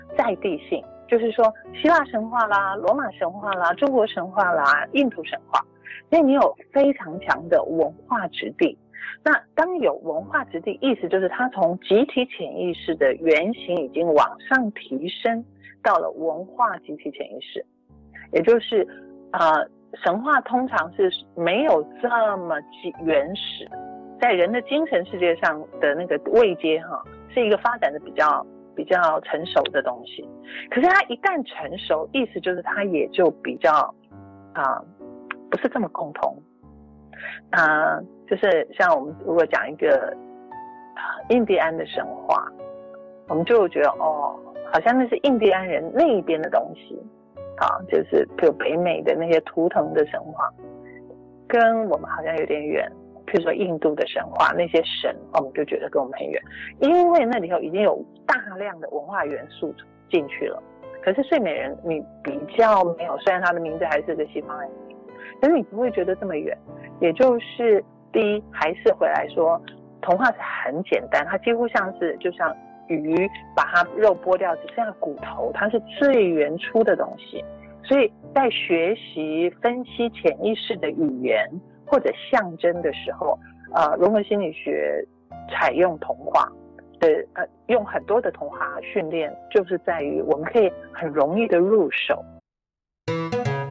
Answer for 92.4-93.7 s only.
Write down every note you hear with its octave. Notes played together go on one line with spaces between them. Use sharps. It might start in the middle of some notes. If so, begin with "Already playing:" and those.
E3
B3
C#3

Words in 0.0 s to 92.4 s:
在地性，就是说希腊神话啦、罗马神话啦、中国神话啦、印度神话，所以你有非常强的文化质地。那当有文化质地，意思就是它从集体潜意识的原型已经往上提升到了文化集体潜意识，也就是呃神话通常是没有这么原始。在人的精神世界上的那个位阶哈，是一个发展的比较比较成熟的东西。可是它一旦成熟，意思就是它也就比较啊，不是这么共同。啊，就是像我们如果讲一个印第安的神话，我们就觉得哦，好像那是印第安人那一边的东西啊，就是比如北美的那些图腾的神话，跟我们好像有点远。比如说印度的神话，那些神，我们就觉得跟我们很远，因为那里头已经有大量的文化元素进去了。可是睡美人，你比较没有，虽然他的名字还是个西方人名，但是你不会觉得这么远。也就是第一，还是回来说，童话是很简单，它几乎像是就像鱼把它肉剥掉，只剩下骨头，它是最原初的东西。所以在学习分析潜意识的语言。或者象征的时候，呃，荣格心理学采用童话的，呃，用很多的童话训练，就是在于我们可以很容易的入手，